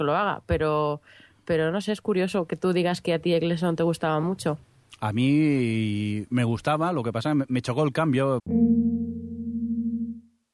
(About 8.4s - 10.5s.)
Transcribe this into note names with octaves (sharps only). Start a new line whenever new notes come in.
F2 A3 A#3